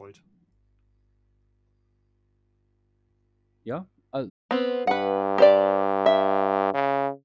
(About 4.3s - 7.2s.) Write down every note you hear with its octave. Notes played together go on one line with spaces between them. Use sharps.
B3 C4
G2 B4 F#5
G4 C5 D5
E5
C#3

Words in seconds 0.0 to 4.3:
wollt. Ja, also